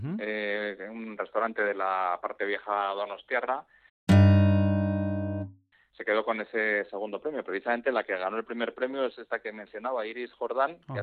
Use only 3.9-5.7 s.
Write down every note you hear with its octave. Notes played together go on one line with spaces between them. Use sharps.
G2 D#4